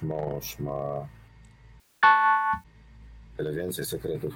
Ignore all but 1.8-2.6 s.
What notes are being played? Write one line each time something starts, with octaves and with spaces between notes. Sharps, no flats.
A5 C#6 F#6 A6